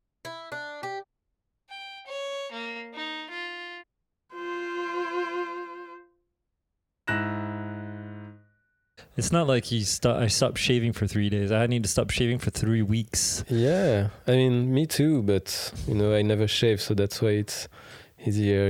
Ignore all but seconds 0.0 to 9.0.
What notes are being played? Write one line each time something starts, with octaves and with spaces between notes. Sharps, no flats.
E4
D4
G4
G5
C#5
A#3
D#4
F4
F4 C5
G#2 E4 F#6 A#6 E7